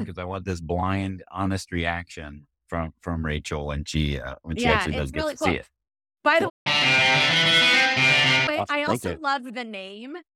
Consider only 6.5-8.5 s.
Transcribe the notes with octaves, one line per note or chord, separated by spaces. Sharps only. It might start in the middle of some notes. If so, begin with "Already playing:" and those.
D3
C3
C3
D3
E3
E3
B3
C4
C3
D3
C3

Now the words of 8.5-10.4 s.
way, Awesome. I also you. love the name